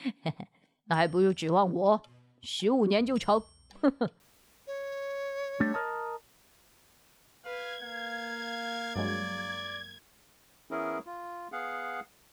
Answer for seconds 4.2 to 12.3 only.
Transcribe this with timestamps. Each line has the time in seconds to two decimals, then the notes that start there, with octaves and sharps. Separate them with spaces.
4.67 C#5
5.60 G3 A3 D4
5.74 A#4 D#5 A5
7.45 B4 F5 G#6
7.83 A#3 F5
8.96 G2 F#3 G#3 D5
10.71 E3 B3 C#4 E4 G#4 A#4
11.06 F4
11.52 B3 G#4 F5 F#5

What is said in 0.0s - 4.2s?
那还不如指望我十五年就成。